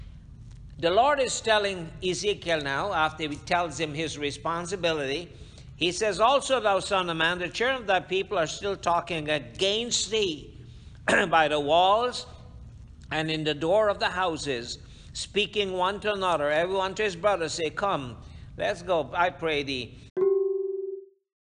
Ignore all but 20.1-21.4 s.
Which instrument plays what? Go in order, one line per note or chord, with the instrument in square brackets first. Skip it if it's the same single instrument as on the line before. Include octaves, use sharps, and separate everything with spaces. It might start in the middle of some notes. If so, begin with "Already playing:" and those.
[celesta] F#4 G4